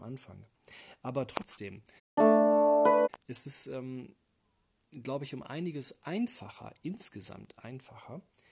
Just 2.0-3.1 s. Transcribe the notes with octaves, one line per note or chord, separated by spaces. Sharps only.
A3 D4
B4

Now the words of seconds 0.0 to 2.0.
Anfang. Aber trotzdem,